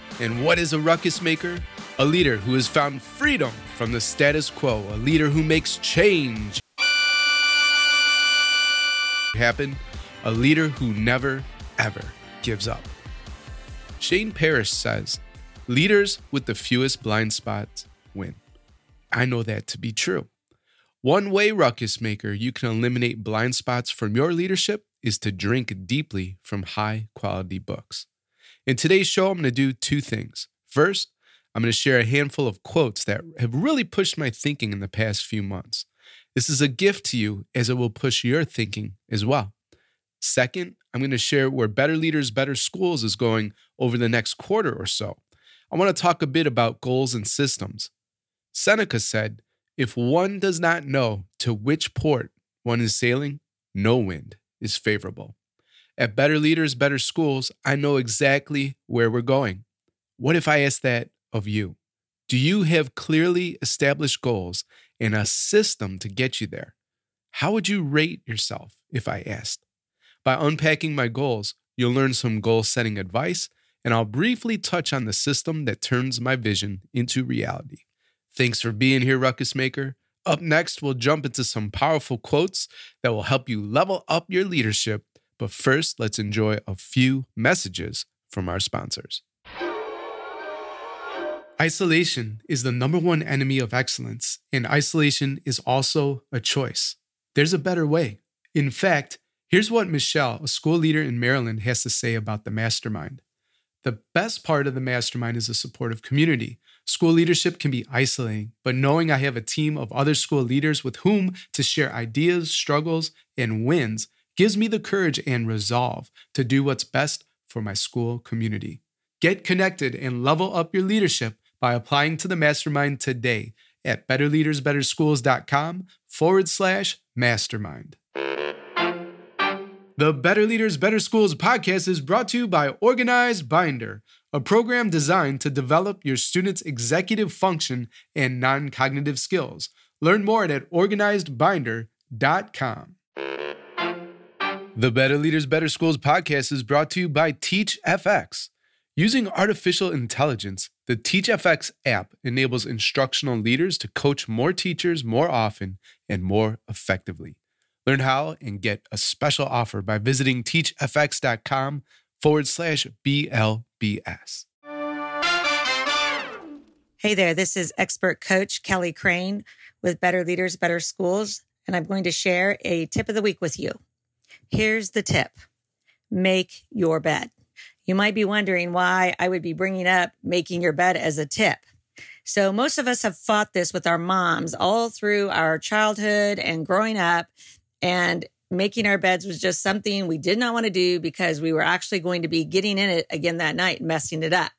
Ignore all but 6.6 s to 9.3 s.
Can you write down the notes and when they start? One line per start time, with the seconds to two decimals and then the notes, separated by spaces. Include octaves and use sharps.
6.79 D6 F#6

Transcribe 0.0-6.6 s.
And what is a ruckus maker? A leader who has found freedom from the status quo, a leader who makes change